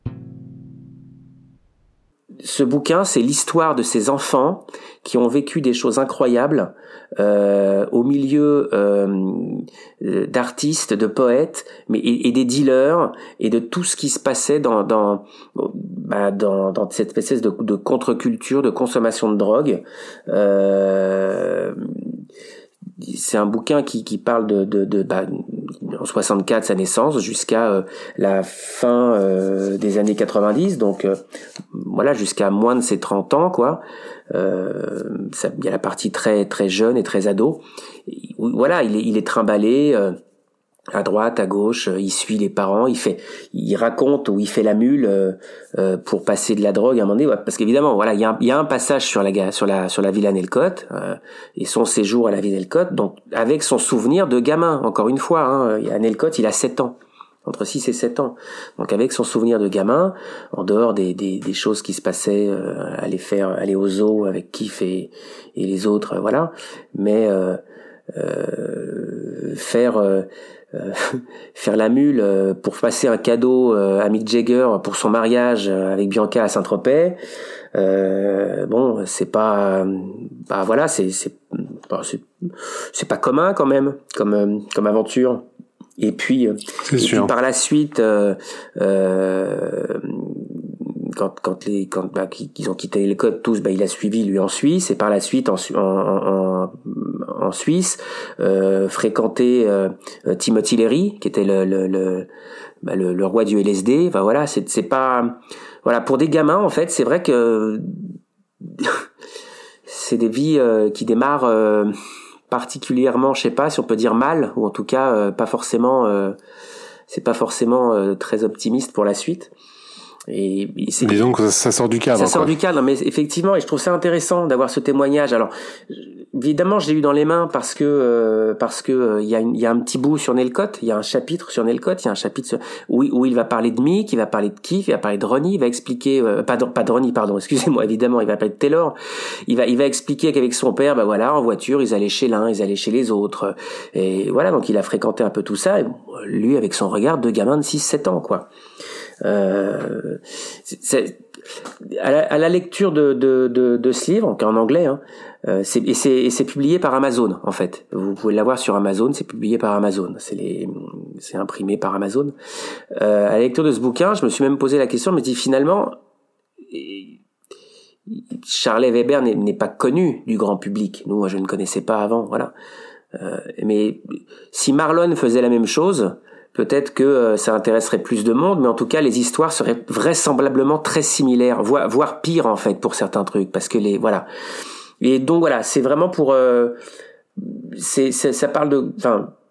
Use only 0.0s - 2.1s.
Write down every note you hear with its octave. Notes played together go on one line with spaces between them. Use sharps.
A2 C3 E3 F#3